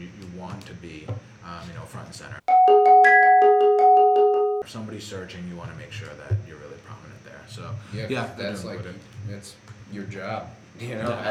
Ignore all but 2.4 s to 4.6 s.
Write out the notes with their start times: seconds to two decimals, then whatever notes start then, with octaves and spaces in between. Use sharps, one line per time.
2.48 F#5
2.68 G#4
2.86 F#5
3.04 F#5 G#6 B6
3.23 F#5
3.42 G#4
3.61 G#4
3.79 F#5
3.97 G#4
4.16 G#4
4.34 G#4